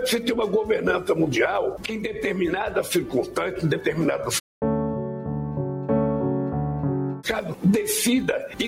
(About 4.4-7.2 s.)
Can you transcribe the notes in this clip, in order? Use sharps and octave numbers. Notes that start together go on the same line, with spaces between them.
D2 A3 C#4
C#3 F#3
D2
C#3 F#3
D2 A3 C#4
C#3 F#3
D2
C#3 F#3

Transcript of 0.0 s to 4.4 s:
preciso ter uma governança mundial que, em determinadas circunstâncias, em determinados